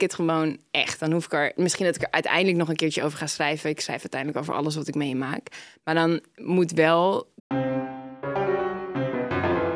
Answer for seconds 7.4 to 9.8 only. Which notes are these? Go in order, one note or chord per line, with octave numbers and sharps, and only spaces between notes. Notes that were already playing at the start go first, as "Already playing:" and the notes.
C3 C4
C#3 C#4
G3 G4
F#3 F#4
F#3 F#4
C3 C4
B2 B3
F#2 F#3
F2 F3
E3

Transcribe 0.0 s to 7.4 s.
het gewoon echt. Dan hoef ik er... Misschien dat ik er uiteindelijk nog een keertje over ga schrijven. Ik schrijf uiteindelijk over alles wat ik meemaak. Maar dan moet wel